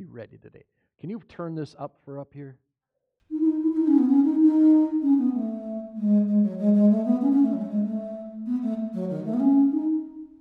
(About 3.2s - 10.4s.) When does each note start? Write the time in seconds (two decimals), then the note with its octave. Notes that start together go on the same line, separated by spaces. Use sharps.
3.30 D#4
3.40 E4
3.46 D#4
3.61 E4
3.72 E4
3.76 D#4
3.87 C#4
3.98 B3
4.09 C#4
4.24 D#4
4.40 D#4
5.02 C#4
5.18 B3
5.34 A3
5.96 G#3
6.27 G#3
6.43 F#3
6.58 G#3
6.74 G#3
6.90 A3
7.05 B3
7.21 C#4
7.32 C#4
7.42 A3
7.53 F#3
7.61 A3
7.68 G#3
7.83 A3
8.46 B3
8.62 A3
8.93 F#3
9.09 D#3
9.25 A3
9.33 B3
9.39 C#4
9.72 D#4